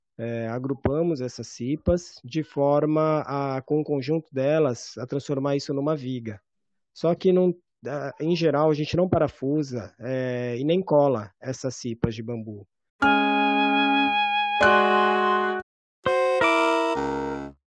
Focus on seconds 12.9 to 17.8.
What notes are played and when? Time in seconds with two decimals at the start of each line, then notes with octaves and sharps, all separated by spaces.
13.02 G#3 C#4 G#5 F6
14.61 G#3 F#4 D5 C6 F#6
16.06 F#4 C5
16.41 E4 A#4 D6
16.95 C#2